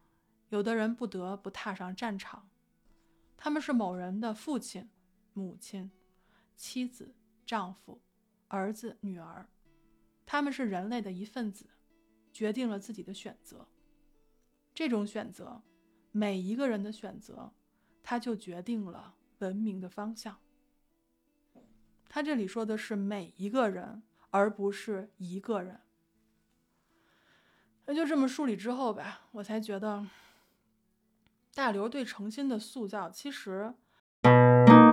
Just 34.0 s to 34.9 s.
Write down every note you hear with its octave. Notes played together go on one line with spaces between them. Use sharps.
B2
A#3 D#4